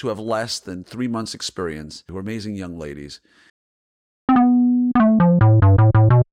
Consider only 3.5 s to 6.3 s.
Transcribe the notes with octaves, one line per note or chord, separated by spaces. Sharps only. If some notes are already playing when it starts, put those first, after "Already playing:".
C4
B3
B3
A3
F3
A2
G2
A2
A2
B2